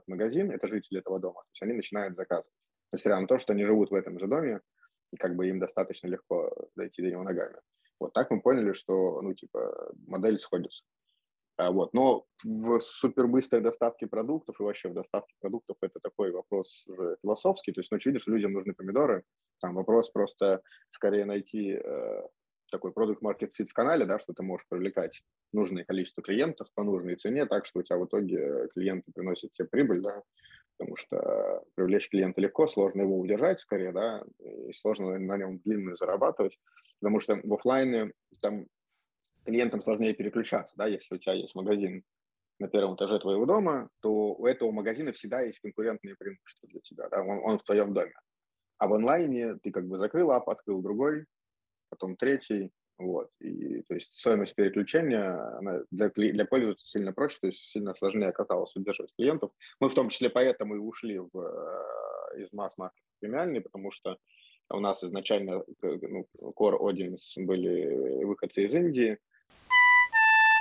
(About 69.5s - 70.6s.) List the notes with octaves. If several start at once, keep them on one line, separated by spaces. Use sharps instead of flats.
B5
A5